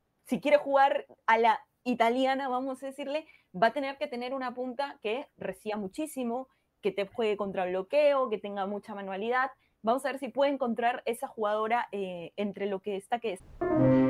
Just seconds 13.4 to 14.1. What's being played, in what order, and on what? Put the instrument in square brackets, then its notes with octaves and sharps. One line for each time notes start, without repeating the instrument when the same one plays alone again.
[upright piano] F4
D#4
[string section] C3 [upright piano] C4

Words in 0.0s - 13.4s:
si quiere jugar a la italiana, vamos a decirle, va a tener que tener una punta que reciba muchísimo, que te juegue contra bloqueo, que tenga mucha manualidad. Vamos a ver si puede encontrar esa jugadora eh, entre lo que está que es